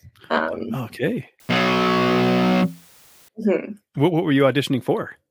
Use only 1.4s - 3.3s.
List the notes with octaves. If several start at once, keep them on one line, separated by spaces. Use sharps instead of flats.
B2 F#3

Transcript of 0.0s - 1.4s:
um okay.